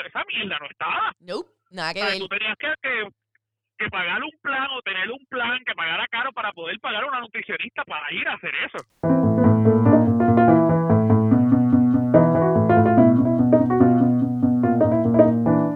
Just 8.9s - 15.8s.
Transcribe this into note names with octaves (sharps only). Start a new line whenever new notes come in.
E3
C4
A2
B3
A2
A#2 A3
A#2 D4
D#4
A#2
F4
A#2
F4
E3 E4
E3
A2
A2
B2
B2
B2
B2
E3 D#4
E3
F#4
A2
F4
A2
F4
B2 E4
B2
E4
B2
D#4
B2
F#4
B2 F4
B2
B2
B2
A#2 F4
A#2 D#4
E4
A#2
E4
D#4
A#2
E3 D4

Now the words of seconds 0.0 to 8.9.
Esa mierda no estaba. Nope, nada que O sea, ver. tú tenías que, que, que pagar un plan o tener un plan que pagara caro para poder pagar a una nutricionista para ir a hacer eso.